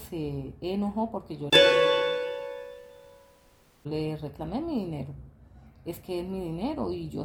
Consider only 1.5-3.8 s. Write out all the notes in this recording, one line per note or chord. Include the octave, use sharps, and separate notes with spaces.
B4 C#5 A5